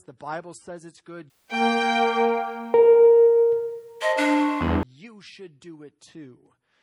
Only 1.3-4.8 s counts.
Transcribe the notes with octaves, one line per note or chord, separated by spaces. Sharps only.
A#3 G5
A#4
C5 D#5 A5 C6
D4
C#6
E2 G3 B3 D4